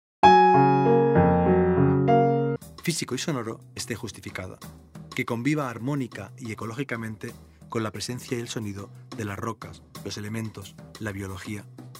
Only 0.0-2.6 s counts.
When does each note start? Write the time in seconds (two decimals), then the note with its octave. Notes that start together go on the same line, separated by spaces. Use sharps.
0.23 F#3 G#5
0.54 C#3
0.85 A#3
1.15 F2
1.46 F#3
1.77 C#3
2.07 A#3 F5